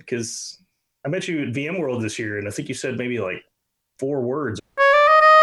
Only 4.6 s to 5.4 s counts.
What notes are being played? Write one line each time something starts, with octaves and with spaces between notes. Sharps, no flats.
C#5
D5
D#5
D#5